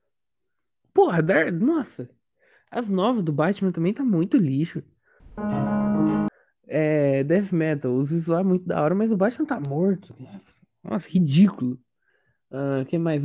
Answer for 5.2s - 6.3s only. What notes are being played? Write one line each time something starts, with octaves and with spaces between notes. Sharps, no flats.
G#3
C#3
G#3
G#3
D#3
G#3